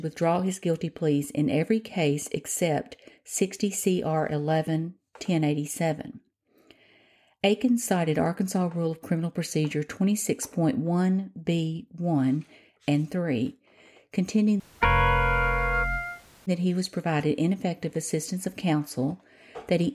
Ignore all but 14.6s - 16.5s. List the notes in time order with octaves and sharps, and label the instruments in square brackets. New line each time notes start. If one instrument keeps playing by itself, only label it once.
[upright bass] F1 [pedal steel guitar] A#4 B4 C#5 [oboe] F5